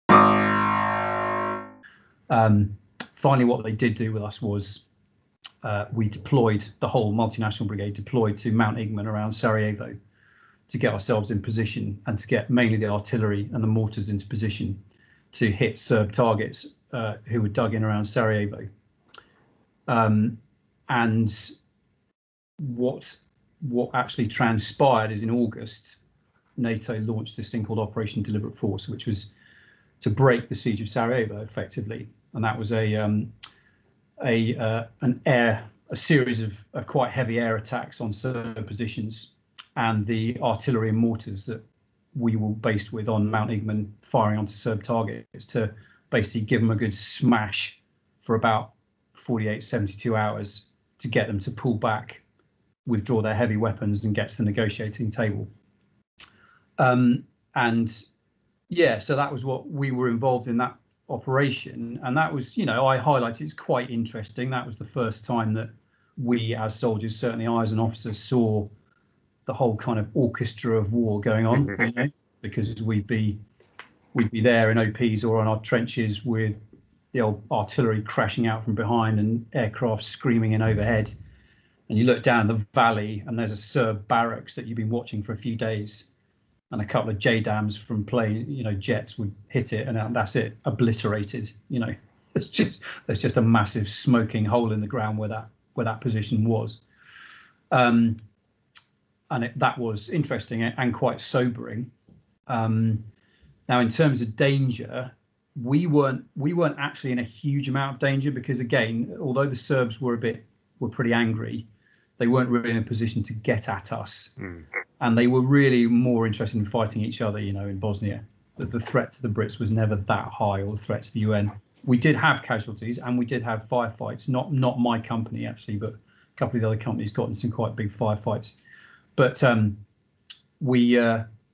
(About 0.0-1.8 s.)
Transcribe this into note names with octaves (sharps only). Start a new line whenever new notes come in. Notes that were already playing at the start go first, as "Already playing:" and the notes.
G#1 D6 D#6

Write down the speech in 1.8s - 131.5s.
Um, finally, what they did do with us was uh, we deployed the whole multinational brigade deployed to Mount Igman around Sarajevo to get ourselves in position and to get mainly the artillery and the mortars into position to hit Serb targets uh, who were dug in around Sarajevo. Um, and what what actually transpired is in August, NATO launched this thing called Operation Deliberate Force, which was to break the siege of Sarajevo effectively, and that was a um, a uh, an air a series of, of quite heavy air attacks on Serb positions and the artillery and mortars that we were based with on Mount Igman firing onto Serb targets to basically give them a good smash for about 48 72 hours to get them to pull back, withdraw their heavy weapons, and get to the negotiating table. Um, and yeah, so that was what we were involved in that operation, and that was, you know, I highlighted it's quite interesting. That was the first time that we, as soldiers, certainly I as an officer, saw the whole kind of orchestra of war going on, you know, because we'd be we'd be there in OPs or on our trenches with the old artillery crashing out from behind and aircraft screaming in overhead. And you look down the valley and there's a Serb barracks that you've been watching for a few days, and a couple of JDAMs from plane, you know, jets would hit it, and that's it, obliterated. You know, it's just there's just a massive smoking hole in the ground where that where that position was. Um, and it, that was interesting and quite sobering. Um, now, in terms of danger, we weren't we weren't actually in a huge amount of danger because again, although the Serbs were a bit were pretty angry, they weren't really in a position to get at us, mm. and they were really more interested in fighting each other. You know, in Bosnia, that the threat to the Brits was never that high, or the threat to the UN. We did have casualties and we did have firefights. Not not my company actually, but a couple of the other companies got in some quite big firefights. But um, we uh,